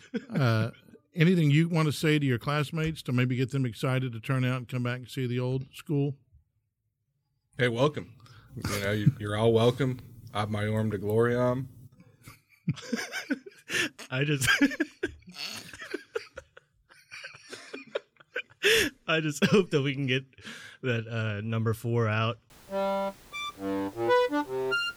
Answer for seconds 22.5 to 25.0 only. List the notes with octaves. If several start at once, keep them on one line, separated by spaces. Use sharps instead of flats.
G3
D6
G2
A#2
B4
D4
C3
F6